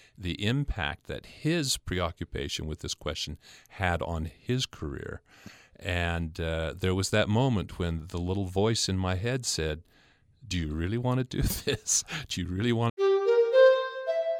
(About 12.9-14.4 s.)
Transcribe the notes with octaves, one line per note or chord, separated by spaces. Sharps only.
G4
A#4
C5
E5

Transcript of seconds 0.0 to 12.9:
the impact that his preoccupation with this question had on his career. And uh, there was that moment when the little voice in my head said, do you really want to do this? Do you really want